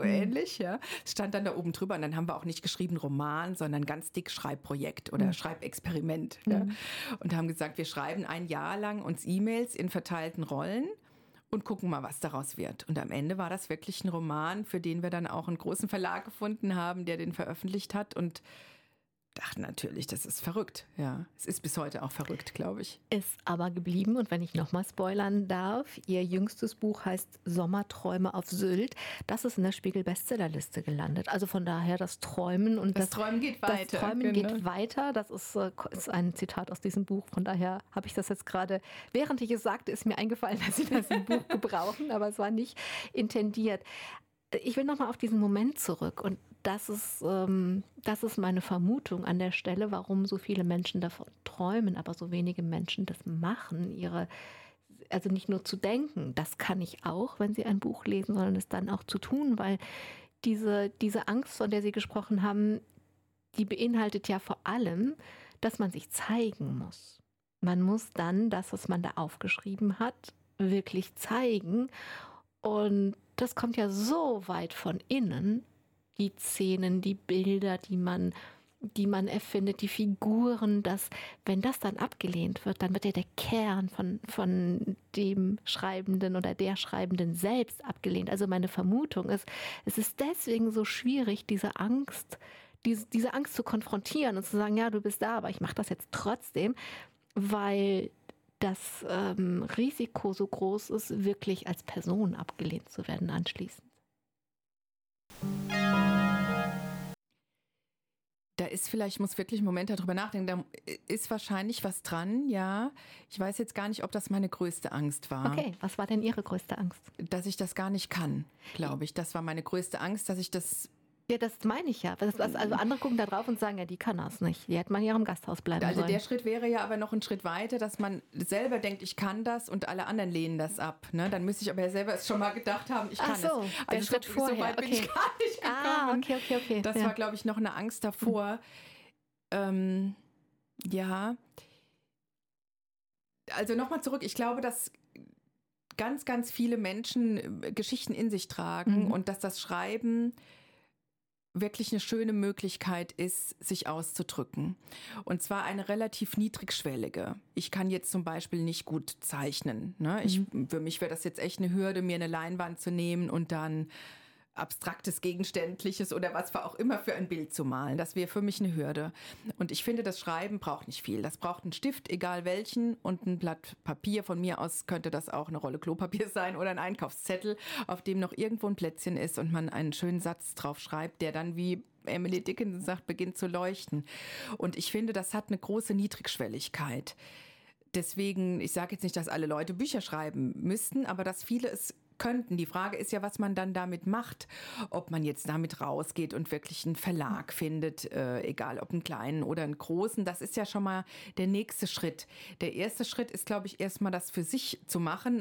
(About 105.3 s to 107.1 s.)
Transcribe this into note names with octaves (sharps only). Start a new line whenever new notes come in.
D3 G3
D#5 F5 G#5 C6
F#1 D5 B5
A#4 G5